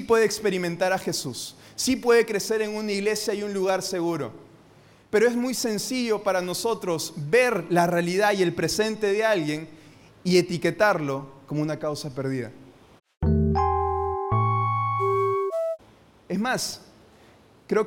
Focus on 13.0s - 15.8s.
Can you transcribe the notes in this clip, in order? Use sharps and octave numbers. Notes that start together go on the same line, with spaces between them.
E2 D#3 A3 G4
G5 G#5 C6
A2 C#6
G4
E5